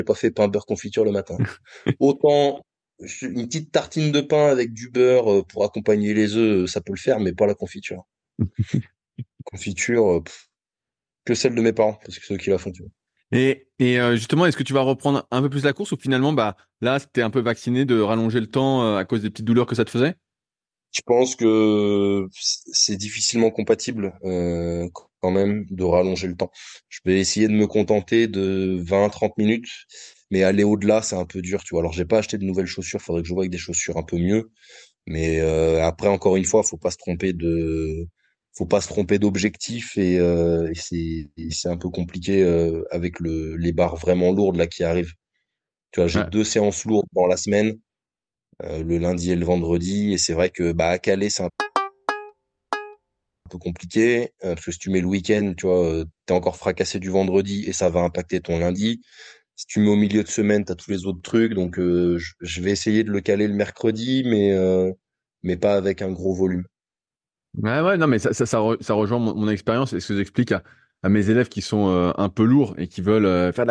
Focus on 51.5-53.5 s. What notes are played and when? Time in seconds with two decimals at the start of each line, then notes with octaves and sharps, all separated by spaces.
51.60 G#4
51.76 G4
52.09 G#4
52.73 G#4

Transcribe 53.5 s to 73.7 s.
peu compliqué parce que si tu mets le week-end, tu vois, t'es encore fracassé du vendredi et ça va impacter ton lundi. Si tu mets au milieu de semaine, t'as tous les autres trucs donc je vais essayer de le caler le mercredi mais mais pas avec un gros volume. Ouais, ouais, non, mais ça, ça, ça, rejoint mon, expérience et ce que j'explique à, à, mes élèves qui sont euh, un peu lourds et qui veulent euh, faire de